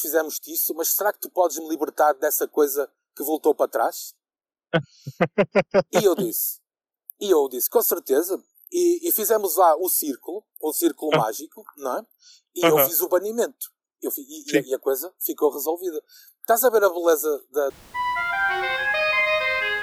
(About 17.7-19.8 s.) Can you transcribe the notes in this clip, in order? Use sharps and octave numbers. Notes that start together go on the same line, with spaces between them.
B5
F5
G5
F#4
C5
G#5
D#5
C6
D#5
C5
G#4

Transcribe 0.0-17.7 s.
fizemos isso, mas será que tu podes me libertar dessa coisa que voltou para trás? e eu disse, e eu disse, com certeza. E, e fizemos lá o círculo, o círculo ah. mágico, não é? E eu fiz o banimento. Eu, e, e, a coisa ficou resolvida. Estás a ver a beleza da.